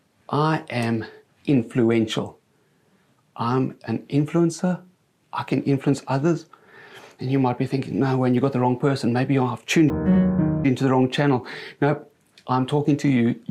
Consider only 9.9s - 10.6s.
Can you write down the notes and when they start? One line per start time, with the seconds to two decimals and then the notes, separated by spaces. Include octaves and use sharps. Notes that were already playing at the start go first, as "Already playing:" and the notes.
Already playing: F1 D#2 D#3
10.05 F#3
10.38 D#3